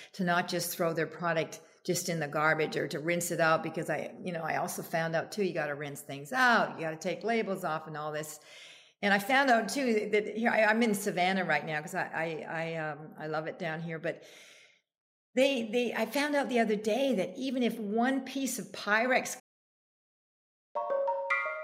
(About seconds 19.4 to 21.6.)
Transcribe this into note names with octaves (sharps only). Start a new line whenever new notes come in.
D5 F5 A#5 C#6
C#5
A#5
C#6 D#6 F6 B6 C7 D7
D#5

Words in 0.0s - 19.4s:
to not just throw their product just in the garbage or to rinse it out because I, you know, I also found out too, you got to rinse things out, you got to take labels off and all this. And I found out too that here I, am in Savannah right now because I I I, um, I love it down here, but they they I found out the other day that even if one piece of Pyrex